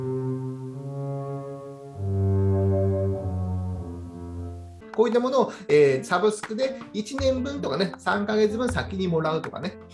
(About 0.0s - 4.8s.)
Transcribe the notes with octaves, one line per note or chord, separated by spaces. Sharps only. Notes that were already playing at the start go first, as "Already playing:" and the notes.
Already playing: C3
C#3
G2
F#2
F2
F2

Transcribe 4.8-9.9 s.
こういったものを、えー、サブスクで1年分とかね、3ヶ月分先にもらうとかね、